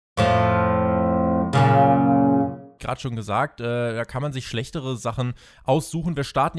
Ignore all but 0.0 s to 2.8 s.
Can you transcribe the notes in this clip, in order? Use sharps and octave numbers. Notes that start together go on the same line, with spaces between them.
F2 A2 F3
F#2 A#2 C#3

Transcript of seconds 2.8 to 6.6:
gerade schon gesagt, äh, da kann man sich schlechtere Sachen aussuchen. Wir starten